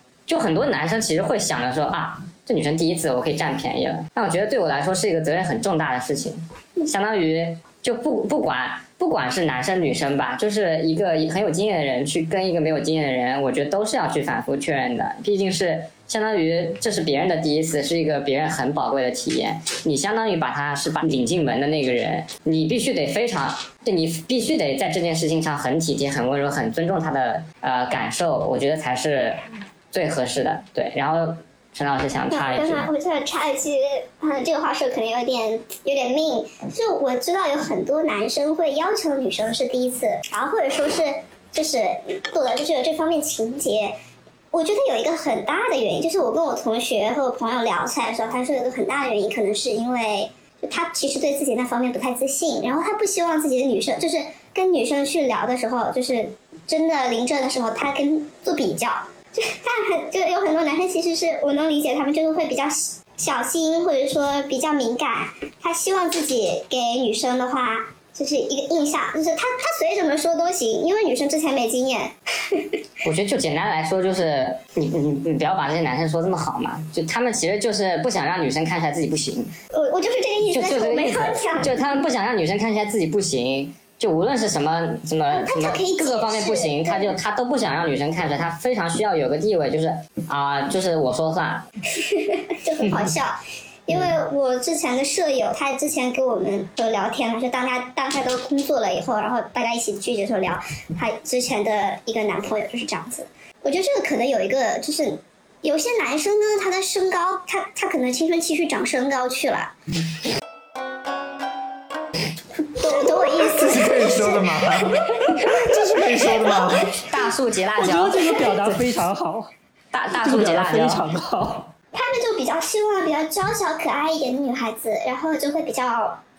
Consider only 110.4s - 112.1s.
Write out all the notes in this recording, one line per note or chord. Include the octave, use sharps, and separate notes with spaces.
E5
C4 F#4
B2 C#4 F#4
C#4 E4 F5 G5
D#4 F4 C#5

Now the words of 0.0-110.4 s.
就很多男生其实会想着说啊，这女生第一次我可以占便宜了，但我觉得对我来说是一个责任很重大的事情，相当于就不不管不管是男生女生吧，就是一个很有经验的人去跟一个没有经验的人，我觉得都是要去反复确认的，毕竟是相当于这是别人的第一次，是一个别人很宝贵的体验，你相当于把他是把领进门的那个人，你必须得非常，对你必须得在这件事情上很体贴、很温柔、很尊重他的呃感受，我觉得才是最合适的。对，然后陈老师想插一句吗刚才？我想插一句，嗯，这个话说可能有点有点命。就我知道有很多男生会要求女生是第一次，然后或者说是就是做的就是有这方面情节。我觉得有一个很大的原因，就是我跟我同学和我朋友聊起来的时候，他说有一个很大的原因，可能是因为就他其实对自己那方面不太自信，然后他不希望自己的女生就是跟女生去聊的时候，就是真的临阵的时候，他跟做比较，就但很就有很多男生其实是我能理解，他们就是会比较小心或者说比较敏感，他希望自己给女生的话。就是一个印象，就是他他随怎么说都行，因为女生之前没经验。我觉得就简单来说，就是你你你不要把这些男生说这么好嘛，就他们其实就是不想让女生看起来自己不行。我我就是这个意思，就就这个意思，就他们不想让女生看起来自己不行，就无论是什么什么什么各个方面不行，他就他都不想让女生看出来，他非常需要有个地位，就是啊，就是我说了算，就很好笑。因为我之前的舍友，他之前跟我们都聊天嘛，就当他当他都工作了以后，然后大家一起聚的时候聊，他之前的一个男朋友就是这样子。我觉得这个可能有一个，就是有些男生呢，他的身高，他他可能青春期去长身高去了，